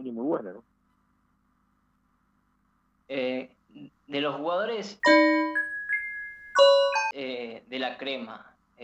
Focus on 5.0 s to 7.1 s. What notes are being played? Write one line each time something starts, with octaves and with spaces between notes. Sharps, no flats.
D#4 D5 B5 A#6
G#6
G#6 C7
C#5 B5 C#6 F#6
A5 G6 D#7